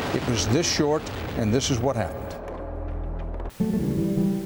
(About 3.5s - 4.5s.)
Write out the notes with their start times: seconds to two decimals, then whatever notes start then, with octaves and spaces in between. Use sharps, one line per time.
3.60 F#3 A3
3.73 A3
3.79 D2 C#3 E3 G3
3.97 E3 G3
4.17 E3 G3